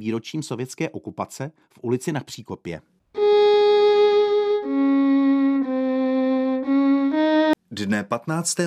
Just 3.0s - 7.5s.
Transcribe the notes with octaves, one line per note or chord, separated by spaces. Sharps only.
G#4
C#4
C4
C#4
D#4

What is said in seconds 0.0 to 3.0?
výročím sovětské okupace v ulici na Příkopě.